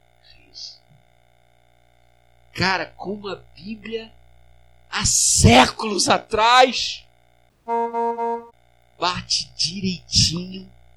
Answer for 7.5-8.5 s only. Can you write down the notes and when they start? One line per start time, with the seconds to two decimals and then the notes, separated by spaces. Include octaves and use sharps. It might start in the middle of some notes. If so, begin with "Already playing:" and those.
7.68 A#3
7.93 A#3
8.17 A#3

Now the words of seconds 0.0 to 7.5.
riso. Cara, como a Bíblia, há séculos atrás,